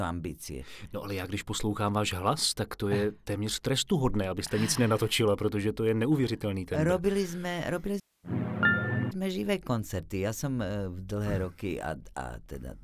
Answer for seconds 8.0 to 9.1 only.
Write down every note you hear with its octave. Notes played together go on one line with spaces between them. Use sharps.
F2 G#2 B2
F6 A6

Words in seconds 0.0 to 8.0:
ambície. No ale ja když poslouchám váš hlas, tak to je téměř trestuhodné, abyste nic nenatočila, protože to je neuvěřitelný ten. Robili sme, robili